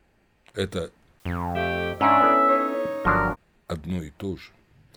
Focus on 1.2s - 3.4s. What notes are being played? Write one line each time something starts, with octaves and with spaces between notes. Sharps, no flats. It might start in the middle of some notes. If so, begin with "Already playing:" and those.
F2
A3 G4 E5
G#2 C#4 D4 E5
B3 E4 A4
D#4 C#5
G1 F3 F#3 D4 A#4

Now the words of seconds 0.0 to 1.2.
это